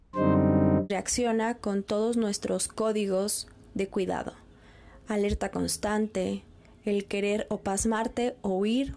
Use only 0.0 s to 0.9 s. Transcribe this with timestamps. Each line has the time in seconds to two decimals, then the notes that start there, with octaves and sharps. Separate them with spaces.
0.15 F#2 D3 G3 C4 D#4 C5